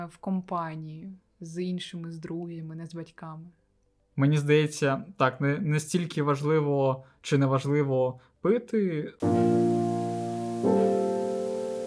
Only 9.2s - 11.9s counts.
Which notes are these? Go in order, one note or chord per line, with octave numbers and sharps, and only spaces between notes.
A#2 F3 A#3 D4
G3 C4 F4 A4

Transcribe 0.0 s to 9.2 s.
в компанії з іншими, з друзями, не з батьками? Мені здається, так, не, не стільки важливо чи не важливо пити,